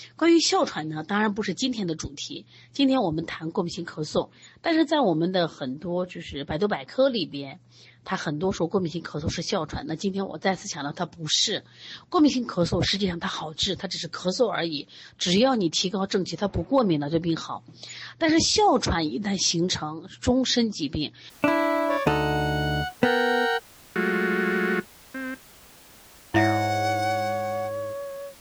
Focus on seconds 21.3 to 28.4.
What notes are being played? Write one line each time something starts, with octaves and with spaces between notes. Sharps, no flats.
D4 E4 E5
C#5 D5
D2 D#4 A4 F#5
B3 A#4 F#5 G5
F#3 G#3 A3 F4 F#4
C4
G#2 E4 C#5 D5 E5 F#5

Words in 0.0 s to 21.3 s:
关于哮喘呢，当然不是今天的主题。今天我们谈过敏性咳嗽，但是在我们的很多就是百度百科里边，它很多说过敏性咳嗽是哮喘。那今天我再次强调，它不是过敏性咳嗽，实际上它好治，它只是咳嗽而已。只要你提高正气，它不过敏了，这病好。但是哮喘一旦形成终身疾病，